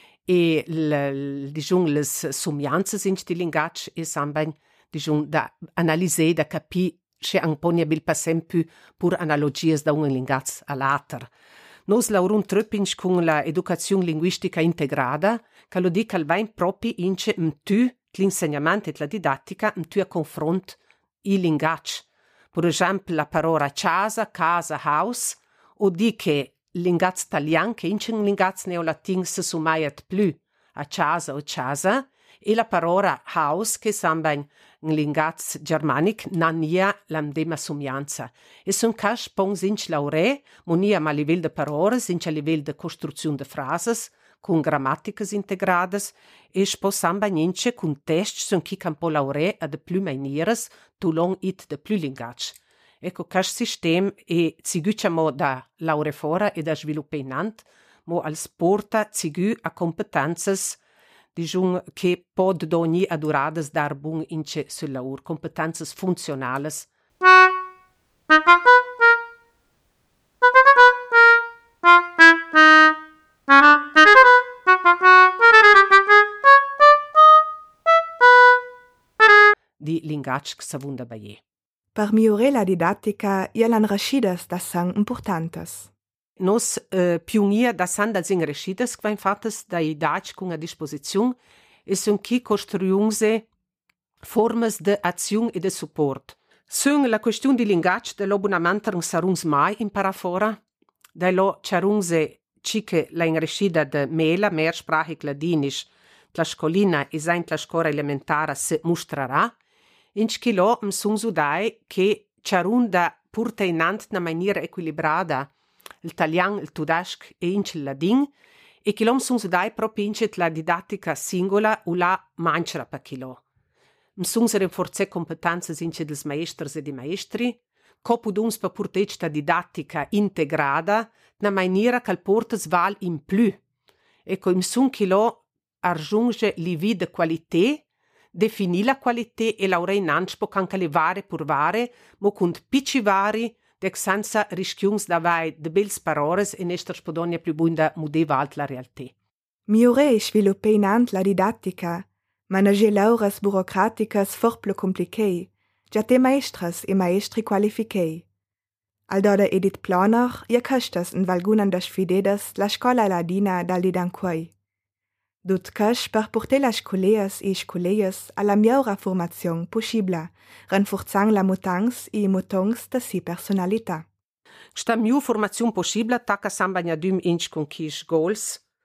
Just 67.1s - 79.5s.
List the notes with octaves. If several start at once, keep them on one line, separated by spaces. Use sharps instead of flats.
F#4
D#4
F4
B4
A#4
B4
C5
C#5
B4
A#4
F4
E4
D#4
C#4
D4
D#4
G#4
C5
B4
F#4
F4
F#4
A#4
A4
G#4
G4
G4
G#4
C#5
D5
D#5
E5
B4
A4
G#4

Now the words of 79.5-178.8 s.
di linguage savunda baie. Per migliorare la didattica, ielan rascidas da sang importantes. Nos eh, pionia da san da sing rascidas quain fattes da idac cun a disposizion e sun chi costruiungse formas de azione e de support. Sun la questione di linguage de l'obunamenter saruns mai impara fora, da lo charungse Chike längre Mela mehrsprachig Ladinisch, Tlaschkolina ist ein Tlaschkor Elementara se mustrara, in Chkilo m Sungsudai che Charunda purte inant na maniera equilibrada, il Talian, il Tudashk e inch il Ladin, e kilom Sungsudai propincet la didattica singola u la manchra pa kilo. Mësungërin force kompetencës in që dëls maeshtërës e di maeshtri, copuduns pa purtecta didattica integrada na maniera cal portas val in plü. Ecco, im sun chilo argiunge li vi de qualité, defini la qualité e laurei nanspo canca le vare pur vare, mo cund pici vari, dec senza rischiungs da vai de bels parores e nestor spodonia più bunda mude valt la realtà. Miore sviluppeinant la didattica, manager lauras burocraticas fort plus compliquei, già te maestras e maestri qualifiquei. Aldora edit planer, ia căstas în valgunan das fidedas la scola ladina dal didanquai. Dut cash per porter las coleas e scoleias a la miaura formazion possibla, renforzang la mutangs e mutongs da si personalità. Sta miu formazione possibile tacca sambagna dum inch con kish goals